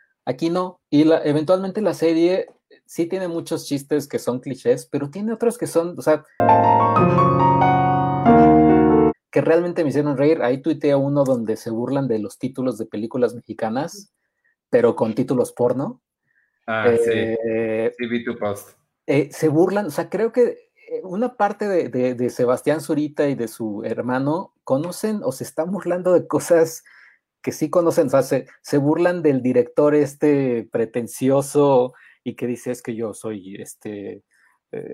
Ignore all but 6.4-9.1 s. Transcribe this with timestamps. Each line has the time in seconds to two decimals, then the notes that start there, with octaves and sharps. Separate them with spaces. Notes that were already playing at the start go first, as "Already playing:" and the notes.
Already playing: A2 F#3 A#3 C#4 C5 D#5 F5
6.49 A5
6.64 A#5
6.80 C#6
6.96 F#2 C#3 F3 D#6
7.18 C#6
7.39 A#5
7.61 F#5
8.25 D#2 D#3 A#3 F5
8.69 F#4
8.89 A4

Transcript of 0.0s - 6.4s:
Aquí no, y la, eventualmente la serie sí tiene muchos chistes que son clichés, pero tiene otros que son, o sea,